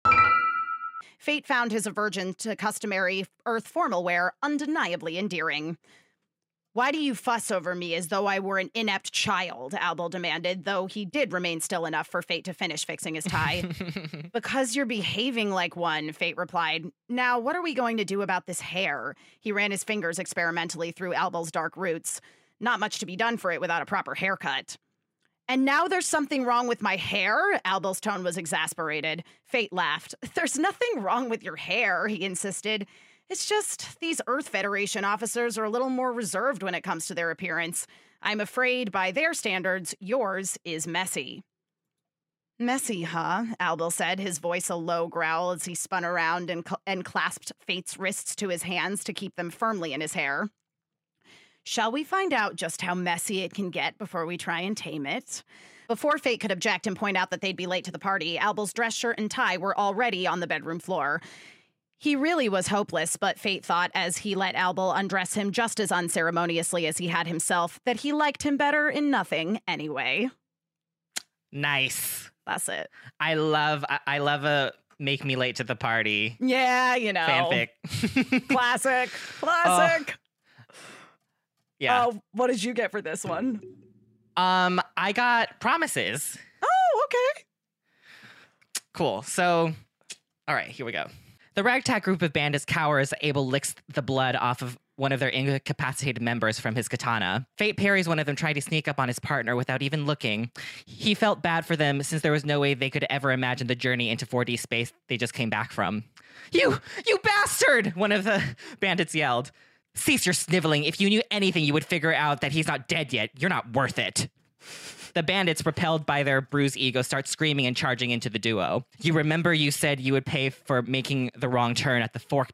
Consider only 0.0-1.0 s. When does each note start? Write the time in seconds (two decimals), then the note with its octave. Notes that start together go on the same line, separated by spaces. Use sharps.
0.05 E6
0.12 D7
0.18 B6
0.24 F6